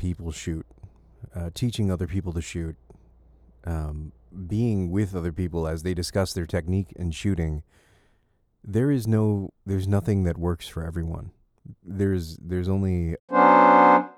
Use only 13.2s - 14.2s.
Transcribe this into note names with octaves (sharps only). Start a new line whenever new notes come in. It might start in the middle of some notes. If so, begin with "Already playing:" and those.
F#3 B3 C#4 D4 C5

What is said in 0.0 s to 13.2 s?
people shoot, uh, teaching other people to shoot, um, being with other people as they discuss their technique and shooting, there is no, there's nothing that works for everyone. There's, there's only